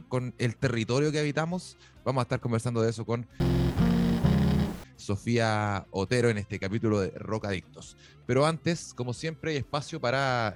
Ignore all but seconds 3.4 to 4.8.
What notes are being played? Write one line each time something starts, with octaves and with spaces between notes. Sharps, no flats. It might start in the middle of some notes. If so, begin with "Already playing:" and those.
Already playing: C2 C3 F3
F#1 F#2 F3 A#3
D#2 C#3 F3 G#3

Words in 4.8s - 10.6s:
Sofía Otero en este capítulo de Rocadictos. Pero antes, como siempre, hay espacio para